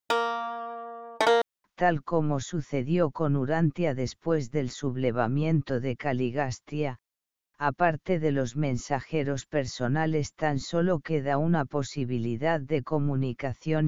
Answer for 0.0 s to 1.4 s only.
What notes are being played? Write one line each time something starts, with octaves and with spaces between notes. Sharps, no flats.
A#3
A3
A#3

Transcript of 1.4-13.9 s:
tal como sucedió con Urantia después del sublevamiento de Caligastia, aparte de los mensajeros personales tan solo queda una posibilidad de comunicación